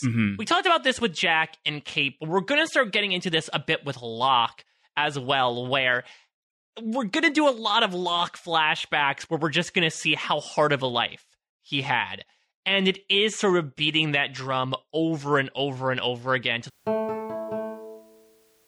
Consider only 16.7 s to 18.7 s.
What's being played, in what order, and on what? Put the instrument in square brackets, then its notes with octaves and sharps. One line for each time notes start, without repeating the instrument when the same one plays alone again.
[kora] A3
A4
E4
A3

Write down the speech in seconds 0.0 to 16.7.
Mm-hmm. We talked about this with Jack and Kate, but we're going to start getting into this a bit with Locke as well, where we're going to do a lot of Locke flashbacks where we're just going to see how hard of a life he had. And it is sort of beating that drum over and over and over again to